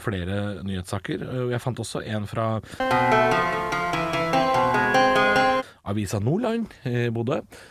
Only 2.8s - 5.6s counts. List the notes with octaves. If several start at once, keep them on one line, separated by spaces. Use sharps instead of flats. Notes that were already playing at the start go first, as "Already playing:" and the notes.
Already playing: C4
B2
A3
F3
F3
F3
E3
E3
C4
B2
G#3
C4
G#3
C4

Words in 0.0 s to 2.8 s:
flere nyhetssaker. Uh, jeg fant også en fra